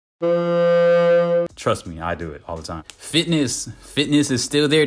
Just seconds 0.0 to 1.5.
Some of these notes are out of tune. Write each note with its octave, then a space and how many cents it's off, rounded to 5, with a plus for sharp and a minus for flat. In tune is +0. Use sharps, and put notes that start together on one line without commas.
F3 -30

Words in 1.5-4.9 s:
Trust me, I do it all the time. Fitness, fitness is still there.